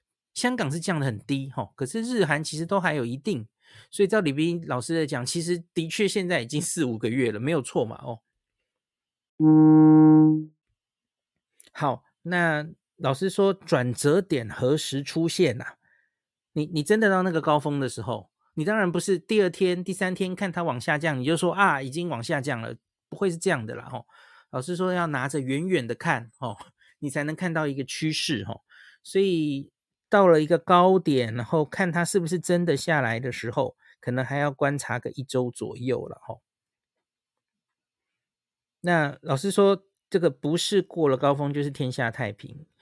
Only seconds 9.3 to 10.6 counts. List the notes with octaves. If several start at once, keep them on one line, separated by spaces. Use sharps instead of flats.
D#3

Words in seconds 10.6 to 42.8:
好，那老师说转折点何时出现呐、啊？你你真的到那个高峰的时候，你当然不是第二天、第三天看它往下降，你就说啊已经往下降了，不会是这样的啦哈。老师说要拿着远远的看哦。你才能看到一个趋势哈，所以到了一个高点，然后看它是不是真的下来的时候，可能还要观察个一周左右了哈。那老师说，这个不是过了高峰就是天下太平，